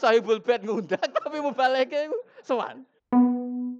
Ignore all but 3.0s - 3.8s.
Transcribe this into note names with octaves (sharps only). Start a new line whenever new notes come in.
B3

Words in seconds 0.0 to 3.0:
sahibul bed ngundang tapi mubaleke sowan.